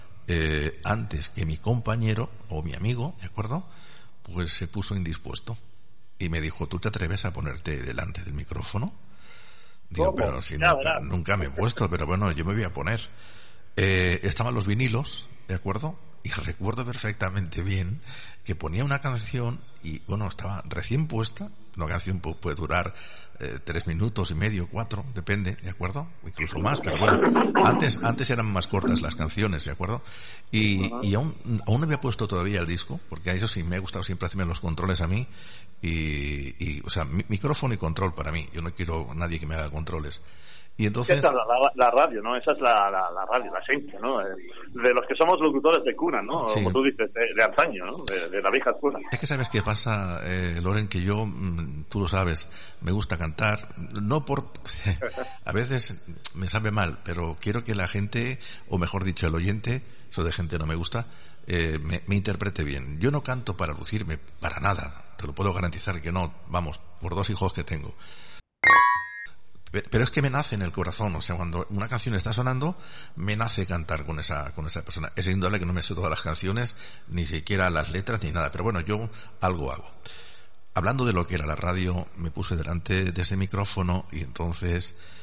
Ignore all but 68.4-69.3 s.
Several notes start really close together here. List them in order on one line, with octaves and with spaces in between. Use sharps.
C7 A#6 C#6 G#6 B5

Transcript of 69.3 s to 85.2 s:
Pe- Pero es que me nace en el corazón, o sea, cuando una canción está sonando, me nace cantar con esa, con esa persona. Es indudable que no me sé todas las canciones, ni siquiera las letras, ni nada, pero bueno, yo algo hago. Hablando de lo que era la radio, me puse delante de ese micrófono y entonces